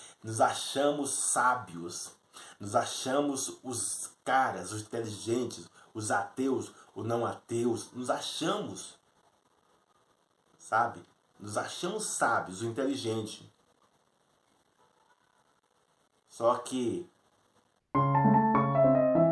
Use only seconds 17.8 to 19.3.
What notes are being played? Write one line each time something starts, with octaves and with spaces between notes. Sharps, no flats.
C#3 C6
A5
A3
A5
C#3 C#6
E5
C4
D#5
E3 E5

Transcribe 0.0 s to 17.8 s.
nos achamos sábios, nos achamos os caras, os inteligentes, os ateus, os não ateus, nos achamos, sabe? Nos achamos sábios, o inteligente. Só que,